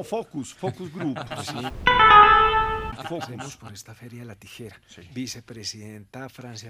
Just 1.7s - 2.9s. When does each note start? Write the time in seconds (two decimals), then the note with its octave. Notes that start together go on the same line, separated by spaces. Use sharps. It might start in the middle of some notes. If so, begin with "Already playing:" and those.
1.87 B4
1.99 A4
2.10 G#4
2.23 A4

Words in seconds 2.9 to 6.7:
focus. por esta feria de la tijera. Vicepresidenta Francia